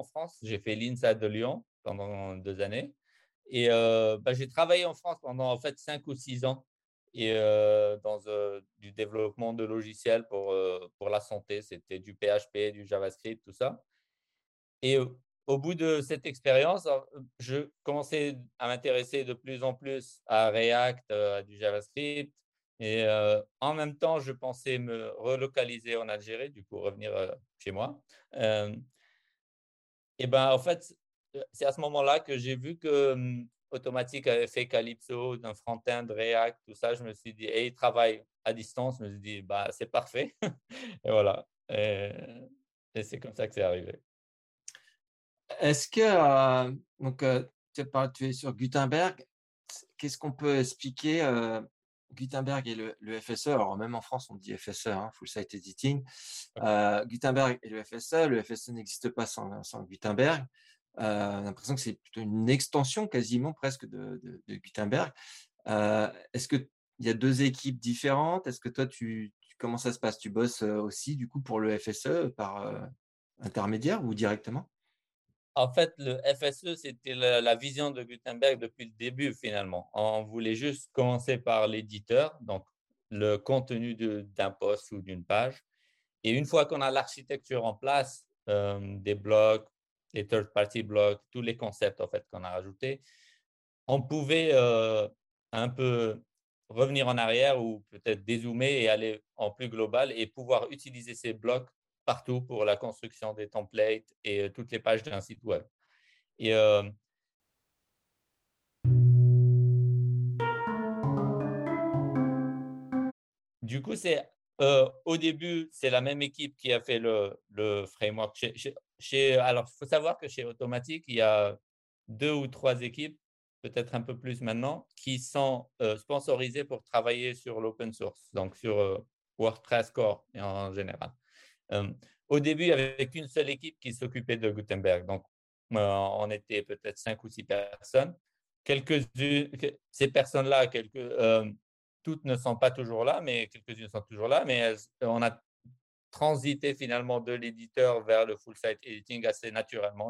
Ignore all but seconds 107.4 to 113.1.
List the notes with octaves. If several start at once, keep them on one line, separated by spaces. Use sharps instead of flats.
B2
A#4
A3
C#3
G#3
D4
E4
C#3
C4
C4